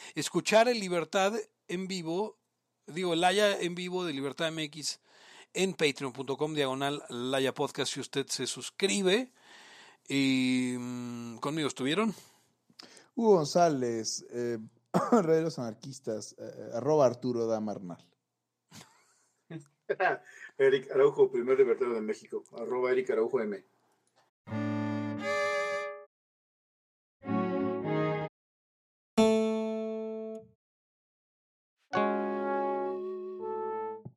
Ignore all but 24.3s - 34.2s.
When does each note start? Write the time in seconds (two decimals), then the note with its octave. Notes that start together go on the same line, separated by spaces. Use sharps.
24.47 A2 D4
25.20 G#4 D5
27.24 A2 F#3 C#4 F#4
27.82 D#3 D#4 G#4
29.18 A3
31.93 C#2 G#3 C#4 F#4 C#5 F#5
33.40 A2 A4